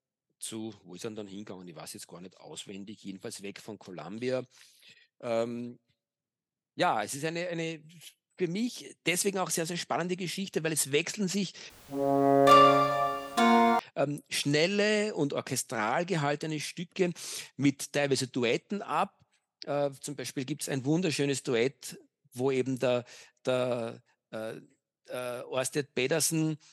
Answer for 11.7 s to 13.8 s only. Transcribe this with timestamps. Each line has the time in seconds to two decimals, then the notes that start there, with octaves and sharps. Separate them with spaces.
11.90 C#3
12.47 D5 F5 D6
13.37 A#3 F4 F5 F#5